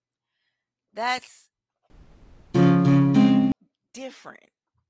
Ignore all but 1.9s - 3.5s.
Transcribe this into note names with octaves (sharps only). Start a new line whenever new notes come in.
C#3 F3
C#3
G#3 C4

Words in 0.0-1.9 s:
that's